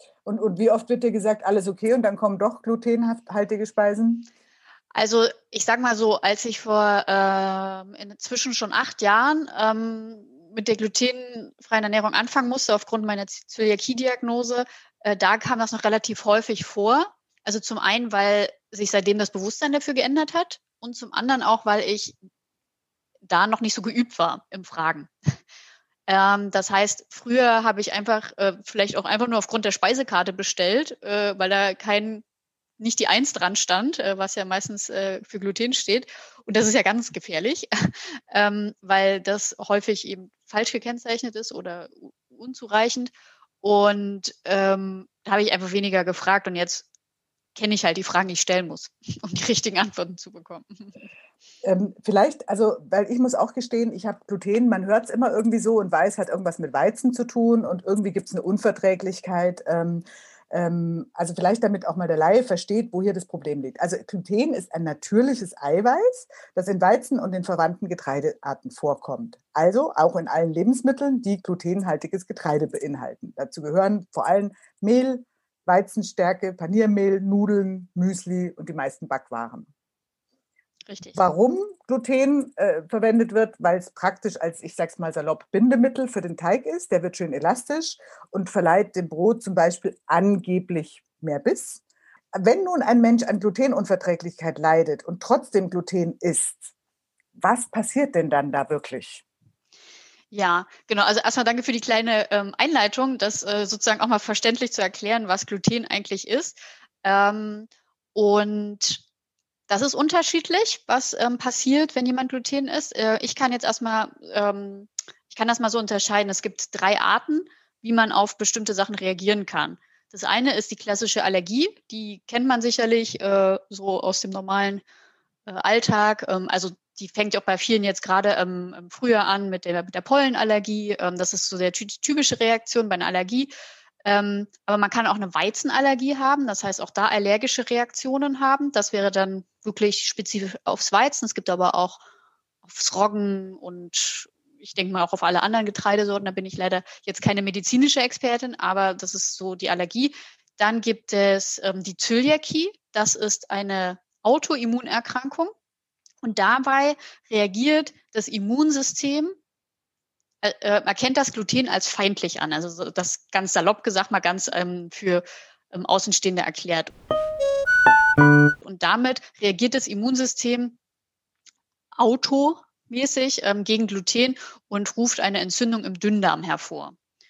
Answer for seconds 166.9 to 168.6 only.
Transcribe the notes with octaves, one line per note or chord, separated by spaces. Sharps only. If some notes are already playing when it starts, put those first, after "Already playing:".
D#5
C#5
F#6
A5
D3 B5 F#6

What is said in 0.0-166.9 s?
und, und wie oft wird dir gesagt, alles okay und dann kommen doch glutenhaltige Speisen? Also ich sag mal so, als ich vor äh, inzwischen schon acht Jahren ähm, mit der glutenfreien Ernährung anfangen musste, aufgrund meiner Zöliakie-Diagnose, äh, da kam das noch relativ häufig vor. Also zum einen, weil sich seitdem das Bewusstsein dafür geändert hat und zum anderen auch, weil ich da noch nicht so geübt war im Fragen. Ähm, das heißt, früher habe ich einfach äh, vielleicht auch einfach nur aufgrund der Speisekarte bestellt, äh, weil da kein nicht die Eins dran stand, äh, was ja meistens äh, für Gluten steht. Und das ist ja ganz gefährlich, ähm, weil das häufig eben falsch gekennzeichnet ist oder unzureichend. Und ähm, da habe ich einfach weniger gefragt und jetzt kenne ich halt die Fragen, die ich stellen muss, um die richtigen Antworten zu bekommen. Ähm, vielleicht, also, weil ich muss auch gestehen, ich habe Gluten, man hört es immer irgendwie so und weiß, hat irgendwas mit Weizen zu tun und irgendwie gibt es eine Unverträglichkeit. Ähm, ähm, also vielleicht damit auch mal der Laie versteht, wo hier das Problem liegt. Also Gluten ist ein natürliches Eiweiß, das in Weizen und den verwandten Getreidearten vorkommt. Also auch in allen Lebensmitteln, die glutenhaltiges Getreide beinhalten. Dazu gehören vor allem Mehl, Weizenstärke, Paniermehl, Nudeln, Müsli und die meisten Backwaren. Richtig. Warum Gluten äh, verwendet wird, weil es praktisch als, ich sag's mal salopp, Bindemittel für den Teig ist. Der wird schön elastisch und verleiht dem Brot zum Beispiel angeblich mehr Biss. Wenn nun ein Mensch an Glutenunverträglichkeit leidet und trotzdem Gluten isst, was passiert denn dann da wirklich? Ja, genau. Also erstmal danke für die kleine ähm, Einleitung, das äh, sozusagen auch mal verständlich zu erklären, was Gluten eigentlich ist. Ähm, und das ist unterschiedlich, was ähm, passiert, wenn jemand Gluten isst. Äh, ich kann jetzt erstmal, ähm, ich kann das mal so unterscheiden. Es gibt drei Arten, wie man auf bestimmte Sachen reagieren kann. Das eine ist die klassische Allergie, die kennt man sicherlich äh, so aus dem normalen äh, Alltag. Ähm, also die fängt auch bei vielen jetzt gerade ähm, im Frühjahr an mit der, mit der Pollenallergie. Ähm, das ist so der typische Reaktion bei einer Allergie. Ähm, aber man kann auch eine Weizenallergie haben, das heißt auch da allergische Reaktionen haben. Das wäre dann wirklich spezifisch aufs Weizen. Es gibt aber auch aufs Roggen und ich denke mal auch auf alle anderen Getreidesorten. Da bin ich leider jetzt keine medizinische Expertin, aber das ist so die Allergie. Dann gibt es ähm, die Zöliakie. Das ist eine Autoimmunerkrankung. Und dabei reagiert das Immunsystem äh, äh, erkennt das Gluten als feindlich an. Also das ganz salopp gesagt, mal ganz ähm, für ähm, Außenstehende erklärt.